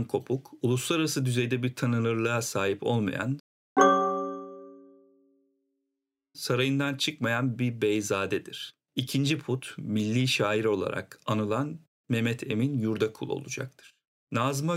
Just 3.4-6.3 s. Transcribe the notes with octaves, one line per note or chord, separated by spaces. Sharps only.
C#4 G4 C#5 D6